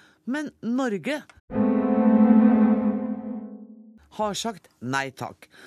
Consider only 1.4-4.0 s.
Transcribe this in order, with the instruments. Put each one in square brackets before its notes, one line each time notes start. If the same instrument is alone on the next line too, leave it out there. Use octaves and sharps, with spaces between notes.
[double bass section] G#3 A3 B3 C4